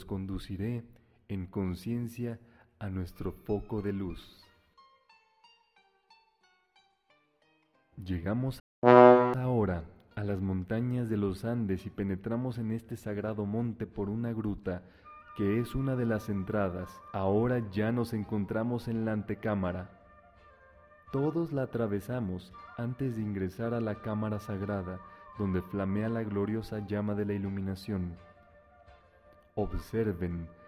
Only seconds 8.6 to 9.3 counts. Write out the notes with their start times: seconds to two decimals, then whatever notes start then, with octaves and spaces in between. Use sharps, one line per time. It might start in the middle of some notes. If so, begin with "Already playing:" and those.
8.84 B2